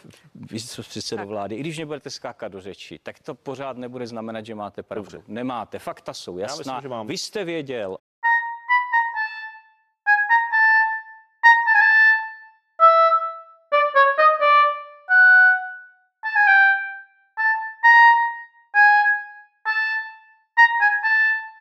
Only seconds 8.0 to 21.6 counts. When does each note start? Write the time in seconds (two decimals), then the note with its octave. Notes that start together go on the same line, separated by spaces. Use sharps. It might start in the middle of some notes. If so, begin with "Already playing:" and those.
8.24 A#5
8.70 B5
8.93 A#5
9.16 A5
10.07 G#5
10.30 A#5
10.53 A5
11.44 A#5
11.67 A5
11.74 G#5
11.81 A5
12.81 E5
13.72 D5
13.95 C#5
14.18 D#5
14.41 D5
15.10 F#5
16.24 A5
16.35 G#5
16.47 G5
17.38 A5
17.84 A#5
18.75 G#5
19.66 A5
20.58 A#5
20.81 G#5
21.04 A5